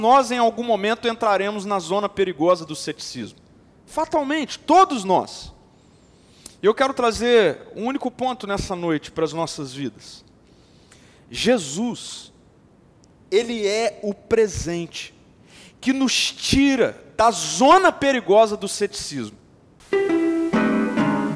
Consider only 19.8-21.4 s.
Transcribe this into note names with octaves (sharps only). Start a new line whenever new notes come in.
G4
E4
G3 A3 C4 D4 B4 D#5
D#3 E3 G#3 C#4 D4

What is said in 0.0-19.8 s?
nós em algum momento entraremos na zona perigosa do ceticismo. Fatalmente, todos nós. E eu quero trazer um único ponto nessa noite para as nossas vidas. Jesus, ele é o presente que nos tira da zona perigosa do ceticismo